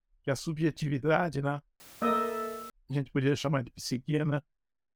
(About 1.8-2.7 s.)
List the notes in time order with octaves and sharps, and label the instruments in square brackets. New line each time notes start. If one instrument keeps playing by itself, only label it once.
[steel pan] A#3 D#5 [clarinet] A4 [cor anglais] E5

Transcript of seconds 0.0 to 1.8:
que a subjetividade, né,